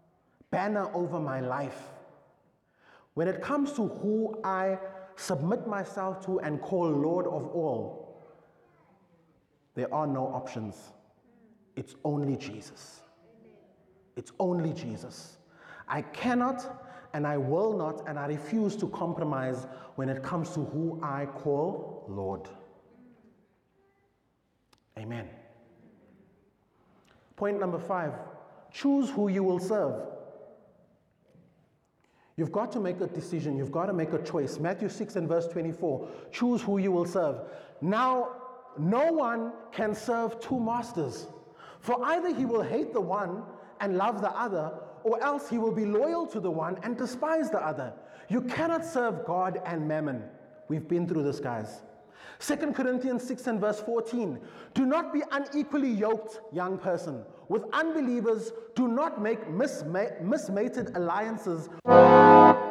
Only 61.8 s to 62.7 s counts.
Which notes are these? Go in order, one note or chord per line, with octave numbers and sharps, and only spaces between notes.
G#2 F3 B3